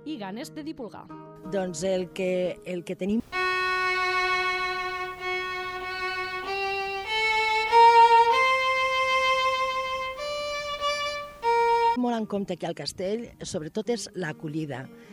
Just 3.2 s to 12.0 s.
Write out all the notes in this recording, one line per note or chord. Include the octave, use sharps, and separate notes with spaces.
F#4
F#4
F#4
G4
A4
A#4
C5
D5
D5
A#4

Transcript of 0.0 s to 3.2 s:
i ganes de divulgar. Doncs el que, el que tenim